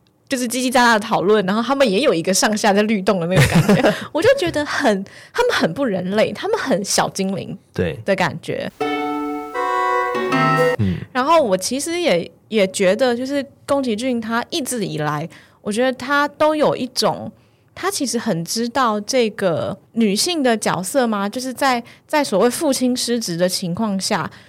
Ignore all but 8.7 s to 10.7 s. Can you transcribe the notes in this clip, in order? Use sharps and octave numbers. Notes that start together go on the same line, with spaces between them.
D4 A4 F#5
F#4 B4 C5 B5
A#3 C#4 F#4
D#3 C4 E5 A#5
B4